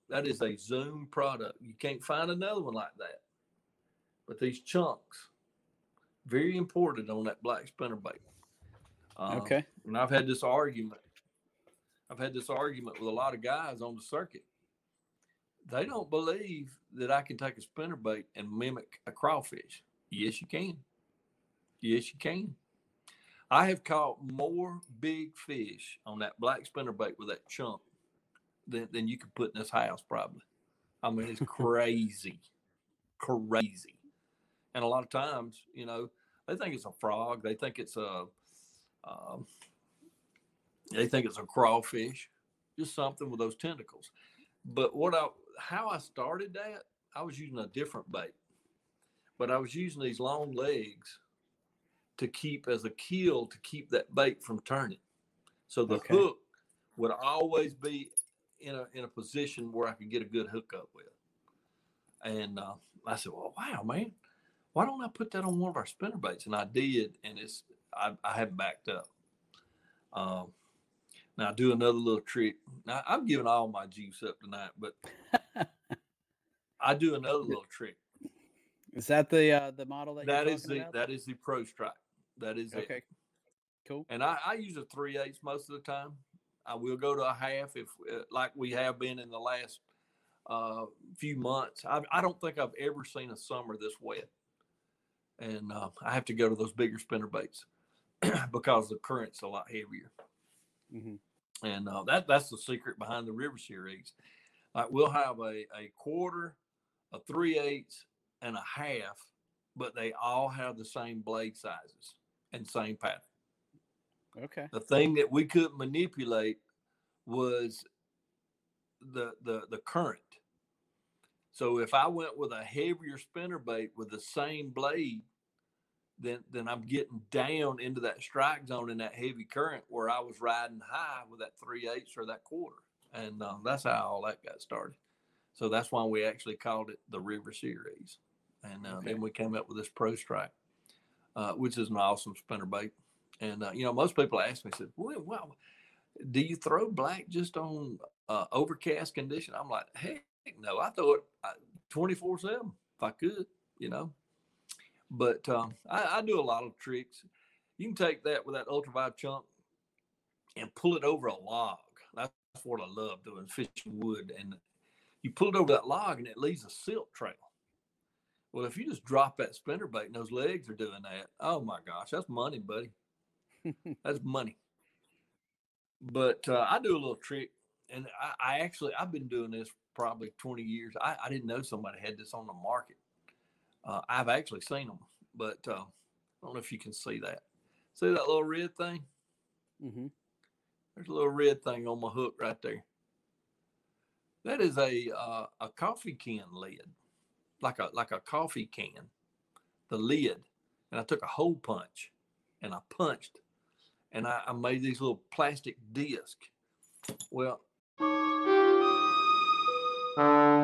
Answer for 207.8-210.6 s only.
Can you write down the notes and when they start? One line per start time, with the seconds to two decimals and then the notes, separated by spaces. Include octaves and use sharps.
208.00 D#4 C#5 C#6 D6
208.46 F4 G4
208.82 D#6
209.68 B4
210.17 D3 E6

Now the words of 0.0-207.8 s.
That is a Zoom product. You can't find another one like that. But these chunks, very important on that black spinnerbait. Uh, okay. And I've had this argument. I've had this argument with a lot of guys on the circuit they don't believe that I can take a spinnerbait and mimic a crawfish. Yes, you can. Yes, you can. I have caught more big fish on that black spinnerbait with that chunk than, than you could put in this house, probably. I mean, it's crazy, crazy. And a lot of times, you know, they think it's a frog. They think it's a, um, they think it's a crawfish, just something with those tentacles. But what I how I started that, I was using a different bait, but I was using these long legs to keep as a keel to keep that bait from turning. So the okay. hook would always be in a in a position where I could get a good hookup with. And uh, I said, "Well, wow, man, why don't I put that on one of our spinner baits?" And I did, and it's I, I haven't backed up. Um, now do another little trick. Now I'm giving all my juice up tonight, but I do another little trick. Is that the uh, the model that that is the about? that is the Pro Strike. That is okay. It. Cool. And I, I use a three eighths most of the time. I will go to a half if uh, like we have been in the last uh, few months. I, I don't think I've ever seen a summer this wet, and uh, I have to go to those bigger spinner baits because the current's a lot heavier. Mm-hmm. And uh, that that's the secret behind the River Series. Like we'll have a, a quarter, a three eighths, and a half, but they all have the same blade sizes and same pattern. Okay. The thing that we couldn't manipulate was the the the current. So if I went with a heavier spinner bait with the same blade, then then I'm getting down into that strike zone in that heavy current where I was riding high with that three eighths or that quarter, and uh, that's how all that got started. So that's why we actually called it the River Series, and uh, okay. then we came up with this Pro Strike, uh, which is an awesome spinner bait. And uh, you know, most people ask me, said, "Well, do you throw black just on uh, overcast condition?" I'm like, "Heck no! I throw it uh, twenty four seven if I could, you know." But um, I, I, do a lot of tricks. You can take that with that ultraviolet chunk and pull it over a log. That's what I love doing, fishing wood. And you pull it over that log and it leaves a silk trail. Well, if you just drop that spinner bait and those legs are doing that, oh my gosh, that's money, buddy. that's money. But uh, I do a little trick, and I, I, actually I've been doing this probably 20 years. I, I didn't know somebody had this on the market. Uh, I've actually seen them, but uh, I don't know if you can see that. See that little red thing? Mm-hmm. There's a little red thing on my hook right there. That is a uh, a coffee can lid, like a like a coffee can, the lid. And I took a hole punch, and I punched, and I, I made these little plastic disc. Well,